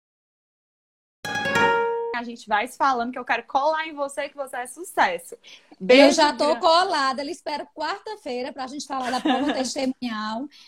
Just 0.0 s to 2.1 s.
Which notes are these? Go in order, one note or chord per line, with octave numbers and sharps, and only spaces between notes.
G#5
G#5
C#5
A#4